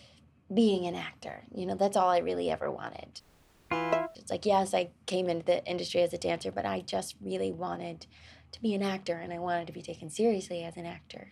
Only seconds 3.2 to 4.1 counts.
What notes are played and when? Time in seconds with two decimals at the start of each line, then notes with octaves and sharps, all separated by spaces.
3.71 E3 E4 F4
3.92 E5